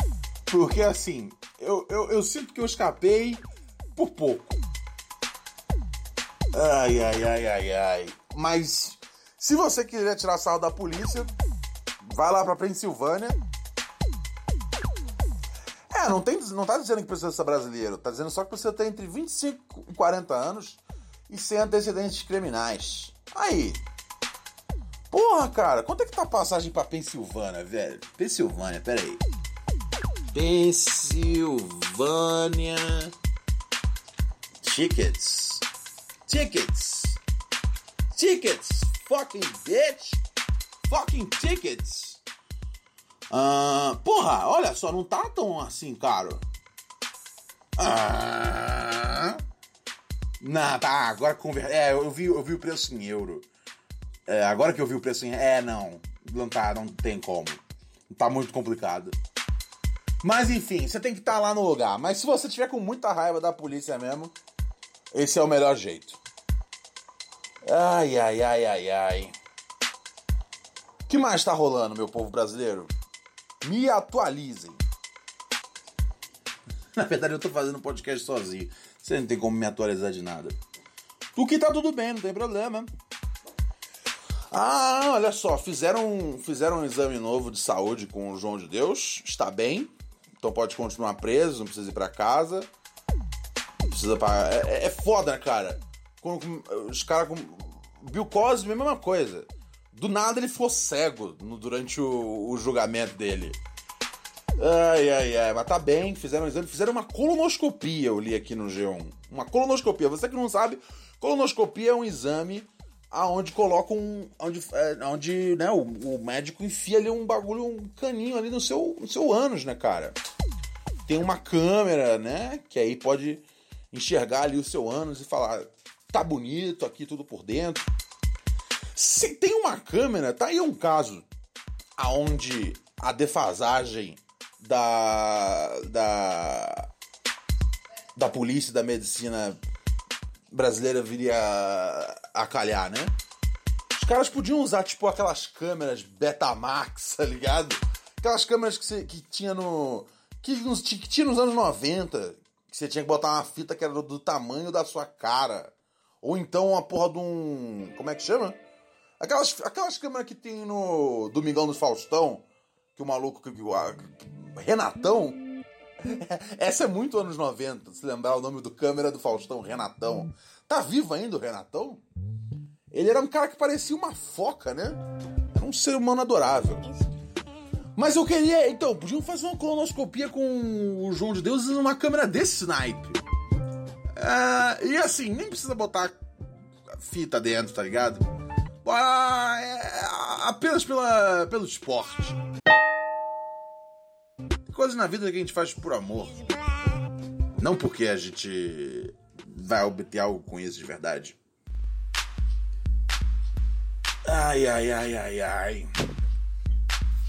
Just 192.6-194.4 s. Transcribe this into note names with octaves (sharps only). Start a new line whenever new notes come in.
D#5 A5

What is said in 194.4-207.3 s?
Tem coisas na vida que a gente faz por amor. Não porque a gente vai obter algo com isso de verdade. Ai, ai, ai, ai, ai.